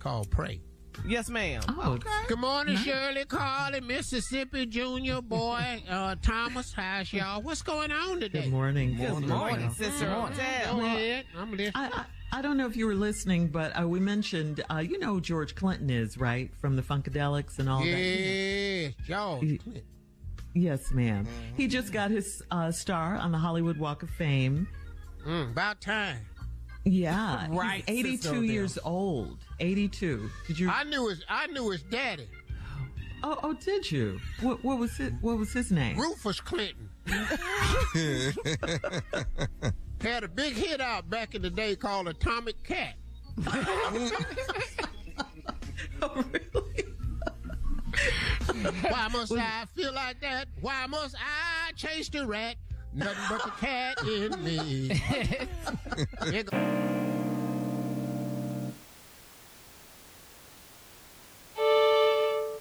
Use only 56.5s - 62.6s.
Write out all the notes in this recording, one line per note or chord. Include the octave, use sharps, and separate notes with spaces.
C3 G3 A#3 C4 D4 D#4
A4 D5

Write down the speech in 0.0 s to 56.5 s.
called Pray. Yes, ma'am. Oh, Good morning, Shirley, Carly, Mississippi Junior, boy, uh, Thomas. How's y'all? What's going on today? Good morning. Good morning, Sister Go ahead. I'm listening. I, I, I don't know if you were listening, but uh, we mentioned, uh, you know, who George Clinton is right from the Funkadelics and all that. Yeah, George Clinton. Yes, ma'am. He just got his uh, star on the Hollywood Walk of Fame. Mm, about time. Yeah, he's Right, 82 Odell. years old. 82. Did you? I knew his. I knew his daddy, oh, oh, did you? What, what was it? What was his name? Rufus Clinton. Had a big hit out back in the day called Atomic Cat. Why must I feel like that? Why must I chase the rat? Nothing but the cat in me. Big